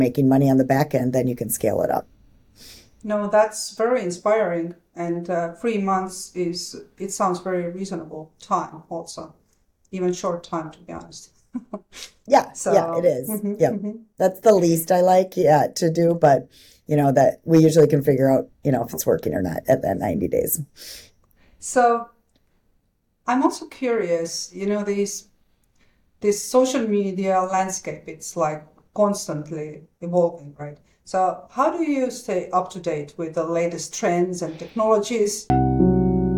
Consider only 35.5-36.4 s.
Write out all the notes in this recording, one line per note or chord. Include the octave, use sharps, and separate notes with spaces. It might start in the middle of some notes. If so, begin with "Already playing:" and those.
Already playing: C2 F#5
F#3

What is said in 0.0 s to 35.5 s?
making money on the back end then you can scale it up no that's very inspiring and uh, three months is it sounds very reasonable time also even short time, to be honest. yeah, so, yeah, it is. Mm-hmm, yeah, mm-hmm. that's the least I like, yeah, to do. But you know that we usually can figure out, you know, if it's working or not at that ninety days. So, I'm also curious. You know, this this social media landscape. It's like constantly evolving, right? So, how do you stay up to date with the latest trends and technologies?